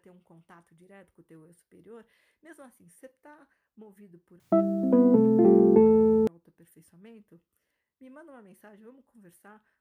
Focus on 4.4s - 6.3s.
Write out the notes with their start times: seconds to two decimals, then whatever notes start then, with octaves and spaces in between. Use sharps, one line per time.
4.52 G3 E4 E5
4.83 C4
4.93 B3 B4
5.14 C3 A3 A4
5.39 F4
5.44 C2 G3 G4
5.76 E2 A3 A4